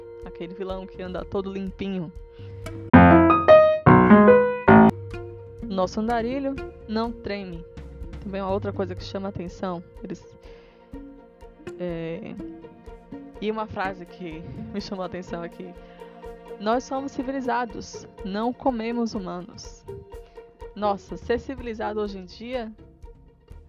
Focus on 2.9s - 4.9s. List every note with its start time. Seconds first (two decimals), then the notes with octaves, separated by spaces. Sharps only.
2.93 F2
3.10 E4
3.30 D#6
3.48 D#5
3.86 B1
4.10 G#3
4.28 B4
4.68 A1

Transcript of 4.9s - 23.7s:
Nosso andarilho não treme. Também é uma outra coisa que chama atenção. Eles, é... E uma frase que me chamou a atenção aqui. Nós somos civilizados, não comemos humanos. Nossa, ser civilizado hoje em dia